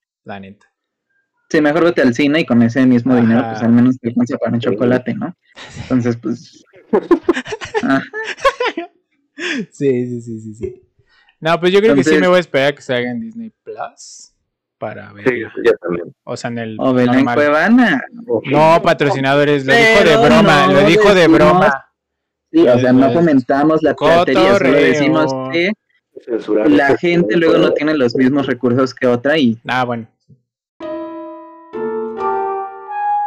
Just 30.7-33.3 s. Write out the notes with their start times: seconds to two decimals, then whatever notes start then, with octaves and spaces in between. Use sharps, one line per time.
30.80 E4 D#5
31.73 A#3 F4 A4
32.17 G4 A#4 A5 D6
32.88 G#5